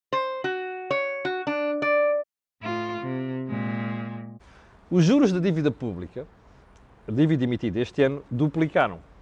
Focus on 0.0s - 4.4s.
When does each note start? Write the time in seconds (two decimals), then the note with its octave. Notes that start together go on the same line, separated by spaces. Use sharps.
0.13 C5
0.44 F#4
0.91 C#5
1.25 F#4
1.47 D4
1.82 D5
2.62 A2 F4
3.01 C3
3.47 A#2 G#3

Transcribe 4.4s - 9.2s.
Os juros da dívida pública, a dívida emitida este ano, duplicaram.